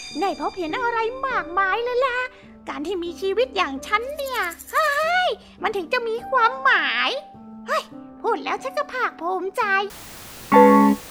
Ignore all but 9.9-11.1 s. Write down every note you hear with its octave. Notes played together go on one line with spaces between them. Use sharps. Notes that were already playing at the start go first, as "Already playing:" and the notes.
G#3 C#4 B4 A5 C#6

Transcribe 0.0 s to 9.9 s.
ได้พบเห็นอะไรมากมายเลยล่ะการที่มีชีวิตอย่างฉันเนี่ยเฮ้ยมันถึงจะมีความหมายเฮ้ยพูดแล้วฉันก็ภาคภูมิใจ